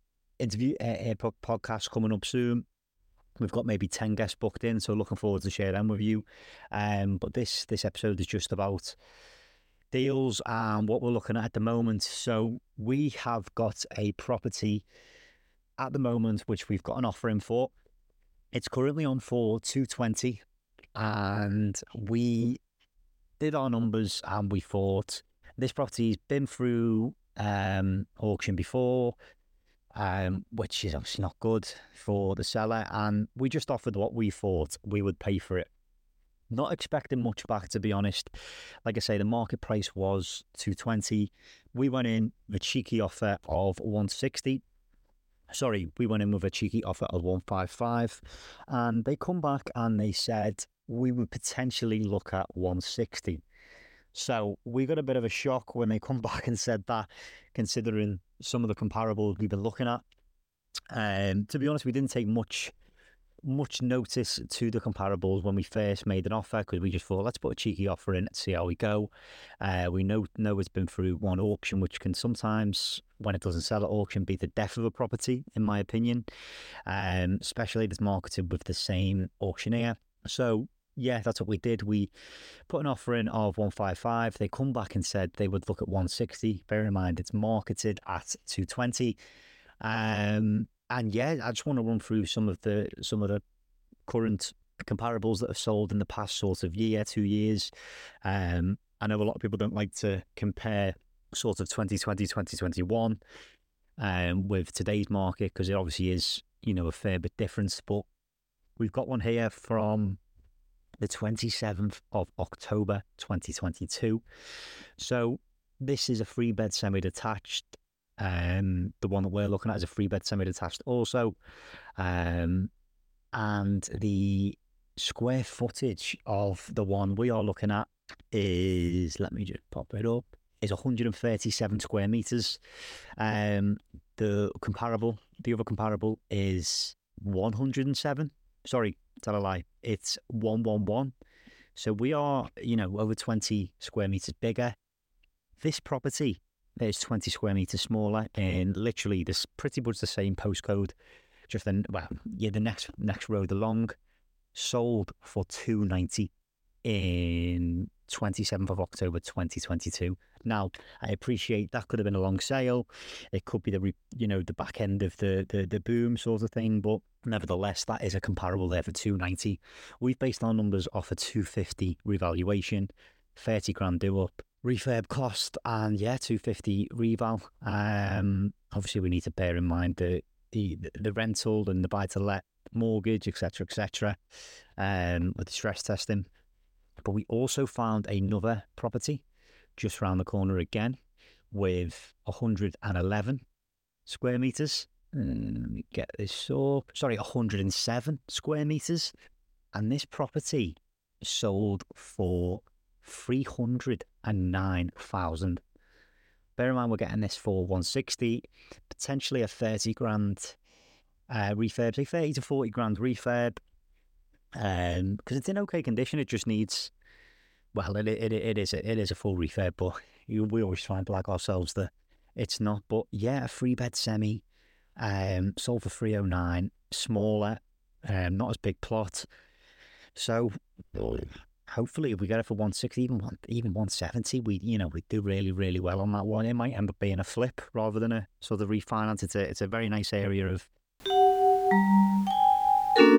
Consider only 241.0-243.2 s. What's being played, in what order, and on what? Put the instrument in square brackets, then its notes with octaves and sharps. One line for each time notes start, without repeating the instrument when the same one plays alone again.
[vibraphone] G4 F#5
G3 A#5
G5 G#5
A#3 C#4 D4 F#4 A4 A#4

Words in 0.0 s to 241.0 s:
interview uh, uh, podcast coming up soon. We've got maybe 10 guests booked in, so looking forward to share them with you. Um, but this this episode is just about deals and what we're looking at at the moment. So we have got a property at the moment which we've got an offer in for. It's currently on for 220 and we did our numbers and we thought this property's been through um, auction before um, which is obviously not good for the seller. And we just offered what we thought we would pay for it. Not expecting much back, to be honest. Like I say, the market price was 220. We went in with a cheeky offer of 160. Sorry, we went in with a cheeky offer of 155. And they come back and they said we would potentially look at 160. So we got a bit of a shock when they come back and said that, considering some of the comparables we've been looking at. Um, to be honest, we didn't take much much notice to the comparables when we first made an offer because we just thought let's put a cheeky offer in and see how we go. Uh, we know know it's been through one auction, which can sometimes, when it doesn't sell at auction, be the death of a property, in my opinion. Um, especially if it's marketed with the same auctioneer. So yeah, that's what we did. We put an offer in of 155. They come back and said they would look at 160. Bear in mind, it's marketed at 220. Um, and yeah, I just want to run through some of the some of the current comparables that have sold in the past sort of year, two years. Um, I know a lot of people don't like to compare sort of 2020, 2021 um, with today's market because it obviously is, you know, a fair bit different. But we've got one here from the 27th of October 2022. So this is a three bed semi detached. Um, the one that we're looking at is a three bed semi detached also. Um, and the square footage of the one we are looking at is, let me just pop it up, is 137 square meters. Um, the comparable, the other comparable is 107. Sorry, tell a lie. It's 111. So we are, you know, over 20 square meters bigger. This property is 20 square meters smaller and literally this pretty much the same postcode. Just then, well, yeah, the next next road along sold for 290 in 27th of October 2022. Now, I appreciate that could have been a long sale. It could be the you know the back end of the the, the boom sort of thing, but nevertheless, that is a comparable there for 290. We've based our numbers off a 250 revaluation, 30 grand do up, refurb cost, and yeah, 250 reval. Um, obviously, we need to bear in mind the the, the rental and the buy to let mortgage, etc., etc. Um, with the stress testing. But we also found another property just round the corner again with 111 square meters. And let me get this up. Sorry, 107 square meters. And this property sold for 309,000. Bear in mind, we're getting this for 160, potentially a 30 grand uh, refurb, say 30 to 40 grand refurb because um, it's in okay condition. It just needs, well, it it, it is a, it is a full refurb, but you, we always try and blag ourselves that it's not. But yeah, a three bed semi, um, sold for three oh nine, smaller, um, not as big plot. So hopefully, if we get it for one sixty, even one, even one seventy, we you know we do really really well on that one. It might end up being a flip rather than a sort of refinance. It's a it's a very nice area of